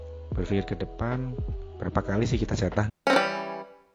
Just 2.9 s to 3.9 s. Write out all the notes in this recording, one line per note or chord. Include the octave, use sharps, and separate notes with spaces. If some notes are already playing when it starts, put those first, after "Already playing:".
E3 G3 C4 C#4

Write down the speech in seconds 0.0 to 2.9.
berpikir ke depan berapa kali sih kita jatah